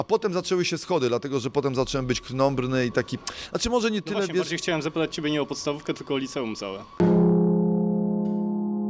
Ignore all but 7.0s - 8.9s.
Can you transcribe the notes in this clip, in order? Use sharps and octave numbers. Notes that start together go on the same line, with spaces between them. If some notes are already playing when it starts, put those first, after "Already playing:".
Already playing: G#2 F3 G#3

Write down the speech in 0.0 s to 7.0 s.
A potem zaczęły się schody, dlatego, że potem zacząłem być krnąbrny i taki, znaczy może nie no tyle, właśnie, wiesz... bardziej chciałem zapytać Ciebie nie o podstawówkę, tylko o liceum całe.